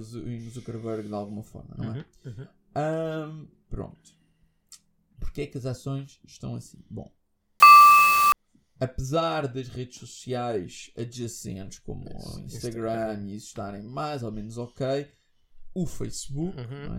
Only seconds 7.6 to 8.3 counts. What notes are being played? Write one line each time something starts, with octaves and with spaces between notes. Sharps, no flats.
D6